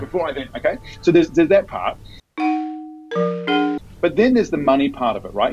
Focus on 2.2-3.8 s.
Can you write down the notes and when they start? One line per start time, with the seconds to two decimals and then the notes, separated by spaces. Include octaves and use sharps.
2.38 D#4 F#5
3.11 F3 A#4
3.47 D4 G#4 F#5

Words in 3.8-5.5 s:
but then there's the money part of it, right?